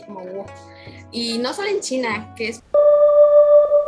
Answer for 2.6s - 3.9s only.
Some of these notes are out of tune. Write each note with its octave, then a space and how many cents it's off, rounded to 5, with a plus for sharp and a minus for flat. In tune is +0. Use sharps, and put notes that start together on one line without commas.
D5 +5